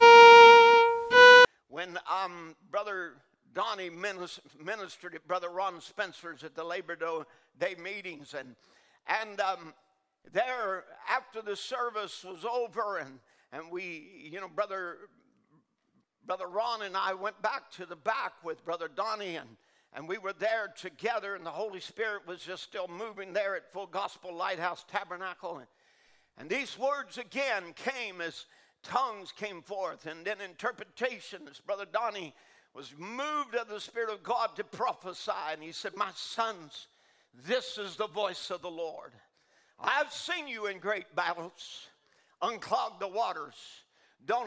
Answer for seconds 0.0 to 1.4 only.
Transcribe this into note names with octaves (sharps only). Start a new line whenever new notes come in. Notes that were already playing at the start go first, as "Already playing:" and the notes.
Already playing: A#4
B4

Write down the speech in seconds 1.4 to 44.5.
when um, Brother Donnie ministered at Brother Ron Spencer's at the Labor Day meetings. And, and um, there, after the service was over, and, and we, you know, Brother, Brother Ron and I went back to the back with Brother Donnie, and, and we were there together, and the Holy Spirit was just still moving there at Full Gospel Lighthouse Tabernacle. And, and these words again came as tongues came forth, and then interpretations. Brother Donnie was moved of the Spirit of God to prophesy, and he said, My sons, this is the voice of the Lord. I've seen you in great battles. Unclog the waters. Don't